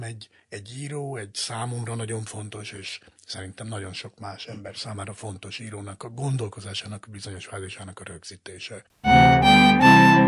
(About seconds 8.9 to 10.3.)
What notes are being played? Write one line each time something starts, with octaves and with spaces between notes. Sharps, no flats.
D2 C3 E3 A3 F#5
D3 G3 B3 G5
C3 E3 G3 C4 E4 A5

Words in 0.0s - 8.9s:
egy, egy író, egy számomra nagyon fontos, és szerintem nagyon sok más ember számára fontos írónak a gondolkozásának, a bizonyos fázisának a rögzítése.